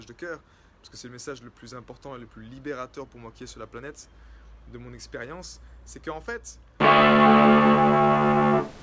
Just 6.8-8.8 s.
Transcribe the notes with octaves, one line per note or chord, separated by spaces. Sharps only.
D2 A3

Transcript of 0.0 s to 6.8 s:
de cœur parce que c'est le message le plus important et le plus libérateur pour moi qui est sur la planète, de mon expérience, c'est qu'en fait,